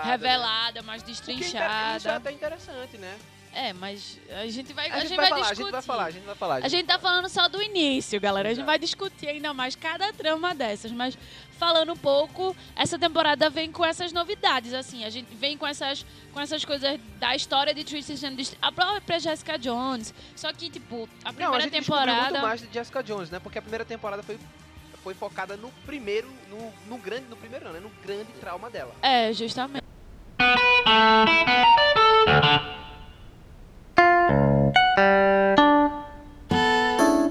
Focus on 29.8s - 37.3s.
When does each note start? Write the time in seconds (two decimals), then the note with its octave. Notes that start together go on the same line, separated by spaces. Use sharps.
30.40 B3
30.57 B4
30.87 A3
31.27 E4
31.47 B3
31.63 A#5
31.78 D5
31.96 A4
32.27 D2
32.43 D3
33.98 F4
34.29 C#2
34.76 F#5
34.97 G3
35.58 D4
36.51 B3 A4
36.99 A3 C#4 D4 E4 G#4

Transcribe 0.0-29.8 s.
né? revelada, mais O que é destrinchada. Isso é até interessante, né? É, mas a gente vai, A, gente, vai, falar, a discutir. gente vai falar, a gente vai falar. A gente tá falando só do início, galera. A gente Exato. vai discutir ainda mais cada trama dessas, mas falando um pouco, essa temporada vem com essas novidades, assim, a gente vem com essas com essas coisas da história de Tristan sendo a própria Jessica Jones. Só que tipo, a Não, primeira a gente temporada muito mais de Jessica Jones, né? Porque a primeira temporada foi, foi focada no primeiro, no, no grande, no primeiro não, né? No grande trauma dela. É, justamente.